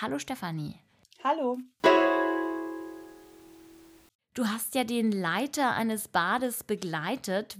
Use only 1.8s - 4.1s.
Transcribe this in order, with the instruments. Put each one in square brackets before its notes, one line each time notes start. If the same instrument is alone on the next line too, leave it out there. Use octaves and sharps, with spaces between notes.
[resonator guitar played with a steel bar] E4 F#4 G#4 C5 C#5 E5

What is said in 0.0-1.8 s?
Hallo Stefanie. Hallo.